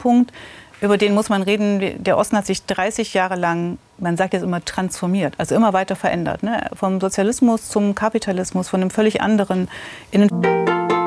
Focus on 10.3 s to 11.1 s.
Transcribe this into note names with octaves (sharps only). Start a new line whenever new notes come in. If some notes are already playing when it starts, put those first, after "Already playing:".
Already playing: A2 F3 A#3
G4 A#4
F4 A4
F4 A4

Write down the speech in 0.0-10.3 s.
Punkt, über den muss man reden. Der Osten hat sich 30 Jahre lang, man sagt jetzt immer, transformiert, also immer weiter verändert. Ne? Vom Sozialismus zum Kapitalismus, von einem völlig anderen, in ein